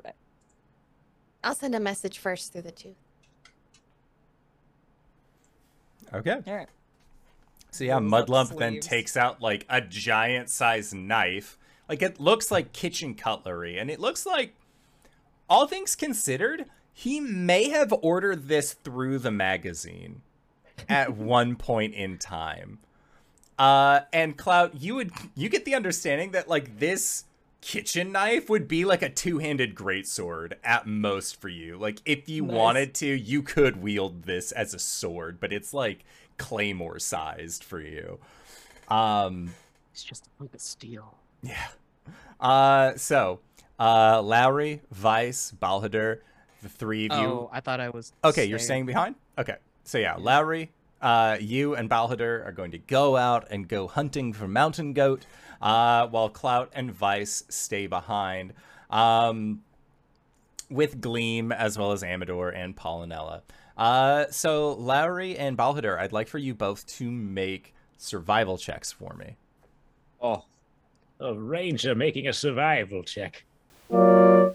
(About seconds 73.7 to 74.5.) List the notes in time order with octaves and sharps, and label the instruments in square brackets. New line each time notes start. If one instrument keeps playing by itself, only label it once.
[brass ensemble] F#3 A#3 F4 C#5 D5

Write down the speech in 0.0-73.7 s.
Right. I'll send a message first through the tooth. Okay. Alright. So yeah, Mudlump then takes out like a giant sized knife. Like it looks like kitchen cutlery, and it looks like all things considered, he may have ordered this through the magazine at one point in time. Uh, and Clout, you would you get the understanding that like this kitchen knife would be like a two-handed greatsword at most for you. Like if you Nice. wanted to, you could wield this as a sword, but it's like claymore sized for you. Um, It's just like a steel. yeah. Uh, so, uh, Lowry, Vice, Balhadur, the three of you. Oh, I thought I was. Okay, you're staying behind? Okay. So yeah, Lowry, uh, you and Balhadur are going to go out and go hunting for mountain goat, uh, while Clout and Vice stay behind. Um, with Gleam as well as Amador and Pollinella. Uh, so Lowry and Balhadur, I'd like for you both to make survival checks for me. Oh, a ranger making a survival check.